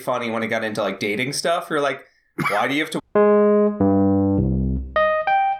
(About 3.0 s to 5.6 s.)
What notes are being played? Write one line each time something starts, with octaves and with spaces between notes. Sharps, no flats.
G#3
G2
C2
D#5
G5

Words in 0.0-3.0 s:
funny when it got into like dating stuff. You're like, why do you have to